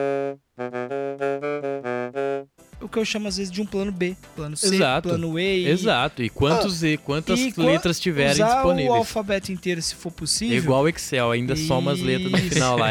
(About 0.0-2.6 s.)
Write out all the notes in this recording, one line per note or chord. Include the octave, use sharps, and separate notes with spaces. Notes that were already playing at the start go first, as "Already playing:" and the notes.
Already playing: C#3
B2
B2
C#3
C#3
D3
C#3
B2
C#3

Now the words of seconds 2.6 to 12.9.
o que eu chamo às vezes de um plano B, plano C, Exato. plano E. e Exato. E quantos e quantas e letras tiverem usar o disponíveis. alfabeto inteiro se for possível. Igual o Excel, ainda soma as letras no final lá.